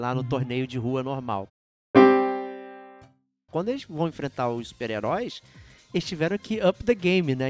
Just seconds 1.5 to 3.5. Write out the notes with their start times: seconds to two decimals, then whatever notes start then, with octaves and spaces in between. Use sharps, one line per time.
1.95 G3 C4 G4